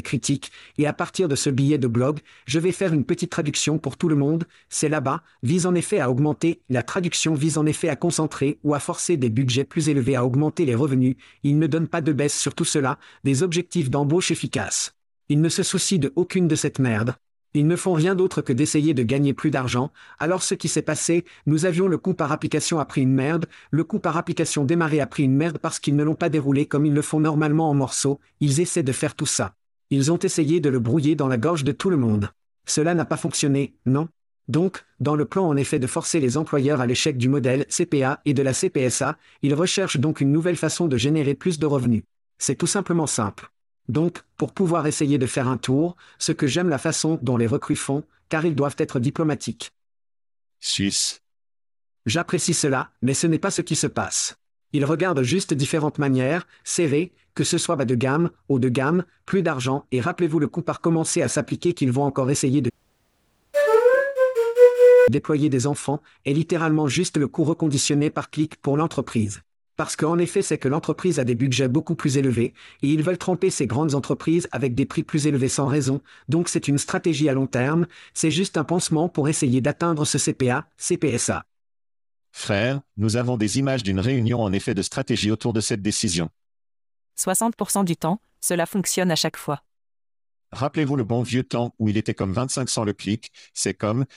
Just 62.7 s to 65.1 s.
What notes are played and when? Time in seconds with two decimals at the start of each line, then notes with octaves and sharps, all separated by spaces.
63.54 D5
63.67 A4
63.74 A#4
63.81 B4
63.88 C5
63.95 C#5
64.16 C5
64.35 A#4
64.56 B4
64.76 B4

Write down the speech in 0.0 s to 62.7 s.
critiques, et à partir de ce billet de blog, je vais faire une petite traduction pour tout le monde, c'est là-bas, vise en effet à augmenter, la traduction vise en effet à concentrer ou à forcer des budgets plus élevés à augmenter les revenus, il ne donne pas de baisse sur tout cela, des objectifs d'embauche efficaces. Il ne se soucie de aucune de cette merde, ils ne font rien d'autre que d'essayer de gagner plus d'argent. Alors ce qui s'est passé, nous avions le coût par application a pris une merde, le coût par application démarré a pris une merde parce qu'ils ne l'ont pas déroulé comme ils le font normalement en morceaux, ils essaient de faire tout ça. Ils ont essayé de le brouiller dans la gorge de tout le monde. Cela n'a pas fonctionné, non? Donc, dans le plan en effet de forcer les employeurs à l'échec du modèle CPA et de la CPSA, ils recherchent donc une nouvelle façon de générer plus de revenus. C'est tout simplement simple. Donc, pour pouvoir essayer de faire un tour, ce que j'aime la façon dont les recrues font, car ils doivent être diplomatiques. Suisse. J'apprécie cela, mais ce n'est pas ce qui se passe. Ils regardent juste différentes manières, CV, que ce soit bas de gamme, haut de gamme, plus d'argent, et rappelez-vous le coût par commencer à s'appliquer qu'ils vont encore essayer de